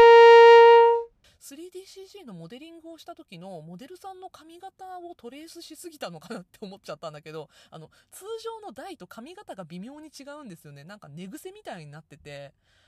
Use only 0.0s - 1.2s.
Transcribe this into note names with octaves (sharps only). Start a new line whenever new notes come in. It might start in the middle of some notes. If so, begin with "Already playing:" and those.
Already playing: A#4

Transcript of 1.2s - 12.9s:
3DCG のモデリングをした時のモデルさんの髪型をトレースしすぎたのかなって思っちゃったんだけど、あの、通常の台と髪型が微妙に違うんですよね。なんか寝癖みたいになってて、